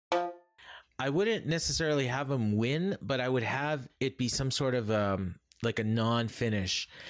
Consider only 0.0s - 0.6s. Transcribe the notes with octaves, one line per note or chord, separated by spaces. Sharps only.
F3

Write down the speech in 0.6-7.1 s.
I wouldn't necessarily have him win, but I would have it be some sort of um, like a non-finish